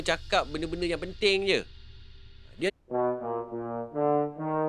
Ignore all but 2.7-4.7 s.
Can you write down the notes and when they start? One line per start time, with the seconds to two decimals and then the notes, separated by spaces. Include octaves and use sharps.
2.91 B2
3.20 A#2
3.50 A#2
3.93 D3
4.38 D#3